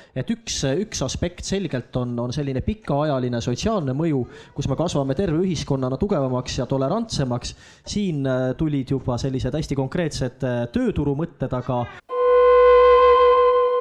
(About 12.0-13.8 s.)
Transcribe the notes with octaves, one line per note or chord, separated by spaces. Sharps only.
B4 C6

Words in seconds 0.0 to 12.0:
et üks, üks aspekt selgelt on, on selline pikaajaline sotsiaalne mõju, kus me kasvame terve ühiskonnana tugevamaks ja tolerantsemaks. siin tulid juba sellised hästi konkreetsed tööturu mõtted, aga,